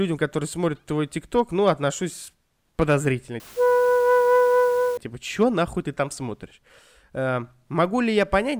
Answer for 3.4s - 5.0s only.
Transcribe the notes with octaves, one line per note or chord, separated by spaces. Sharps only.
B4